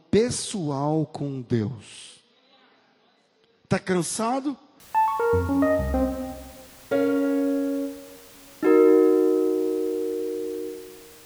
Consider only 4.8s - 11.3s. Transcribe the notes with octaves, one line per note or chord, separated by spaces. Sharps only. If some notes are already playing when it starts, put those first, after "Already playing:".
A5
C#6
A#4
F2
C#4
D#5
C2
C4
C#4 A#4 C#5 F5
D#4 F#4 A#4